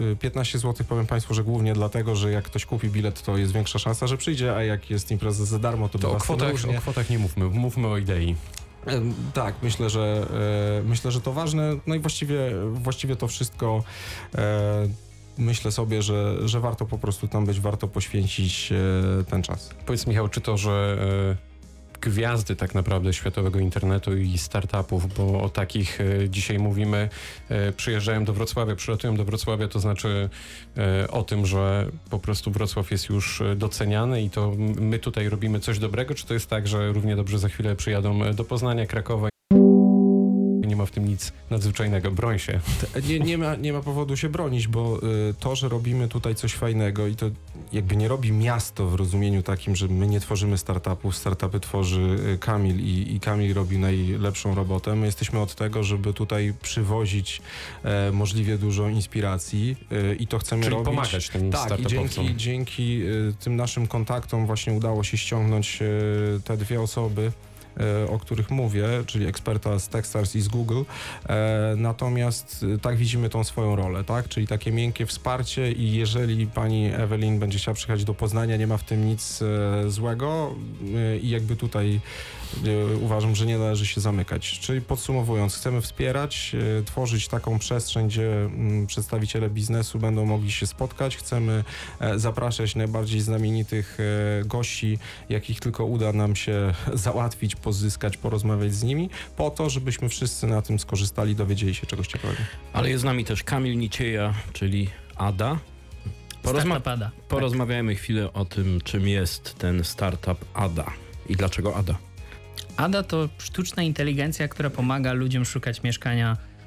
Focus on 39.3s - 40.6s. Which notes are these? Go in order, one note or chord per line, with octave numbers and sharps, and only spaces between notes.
G3 B3